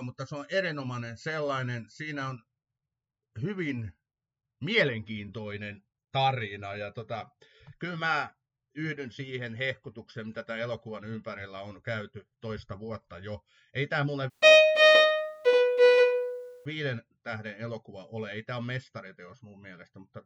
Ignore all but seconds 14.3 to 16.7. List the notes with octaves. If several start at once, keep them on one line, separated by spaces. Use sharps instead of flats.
D#5
D#5
B4
B4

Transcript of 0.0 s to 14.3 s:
mutta se on erinomainen sellainen. Siinä on hyvin mielenkiintoinen tarina. Ja tota, kyllä mä yhdyn siihen hehkutukseen, mitä tämän elokuvan ympärillä on käyty toista vuotta jo. Ei tämä mulle